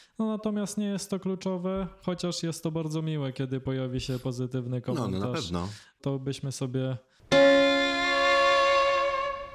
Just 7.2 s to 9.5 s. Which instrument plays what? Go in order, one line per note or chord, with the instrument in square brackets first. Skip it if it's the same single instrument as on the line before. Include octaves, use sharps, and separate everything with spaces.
[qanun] C#4 [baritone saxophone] F4
[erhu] C#5